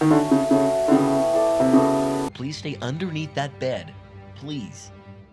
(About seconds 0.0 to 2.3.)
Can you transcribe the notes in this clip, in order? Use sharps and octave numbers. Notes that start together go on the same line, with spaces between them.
D#3
D3 F#3 A3 C#4
C#3
C#3 A3 C#4 F#4
D3
C#3 B3 E4 G4
E4 A4 D5
C3
C#3 B3 D4 F#4 A4